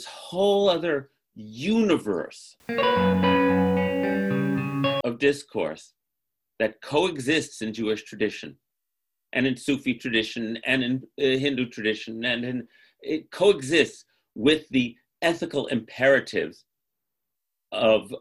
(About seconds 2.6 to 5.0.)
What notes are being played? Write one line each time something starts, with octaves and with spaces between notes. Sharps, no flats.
A#3
C#5
B4
F#2
C#4 B4
F#2
C#4
G3
C#3
C#3
C#3 C#5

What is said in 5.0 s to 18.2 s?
of discourse that coexists in Jewish tradition and in Sufi tradition and in uh, Hindu tradition, and in, it coexists with the ethical imperatives of,